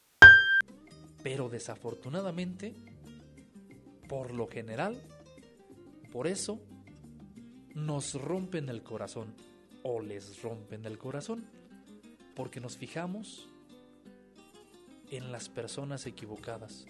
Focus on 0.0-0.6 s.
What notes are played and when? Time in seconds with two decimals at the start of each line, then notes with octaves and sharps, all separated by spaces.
0.22 G6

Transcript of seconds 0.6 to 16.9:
Pero desafortunadamente, por lo general, por eso nos rompen el corazón o les rompen el corazón porque nos fijamos en las personas equivocadas.